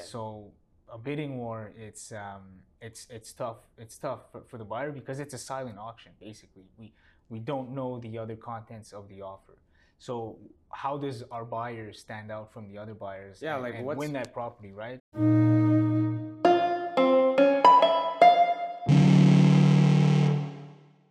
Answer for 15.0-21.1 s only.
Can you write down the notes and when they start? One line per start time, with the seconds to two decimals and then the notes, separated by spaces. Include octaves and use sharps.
15.17 A#2 D#4
16.45 F4
16.97 C4
17.38 C#4
17.65 B5
17.82 E5
18.22 F5
18.88 D3 F#3 C#4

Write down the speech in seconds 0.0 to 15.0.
So a bidding war, it's um, it's it's tough. It's tough for, for the buyer because it's a silent auction. Basically, we we don't know the other contents of the offer. So how does our buyer stand out from the other buyers? Yeah, and, like and win that property, right?